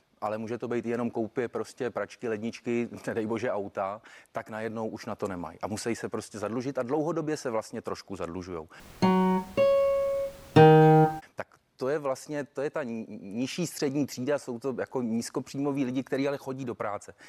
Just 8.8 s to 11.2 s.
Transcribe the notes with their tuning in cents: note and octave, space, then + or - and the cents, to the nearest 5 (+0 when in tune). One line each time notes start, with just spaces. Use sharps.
F#3 +10
C#5 -5
D#3 +10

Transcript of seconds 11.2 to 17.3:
Tak to je vlastně, to je ta nižší střední třída, jsou to jako nízkopříjmoví lidi, kteří ale chodí do práce.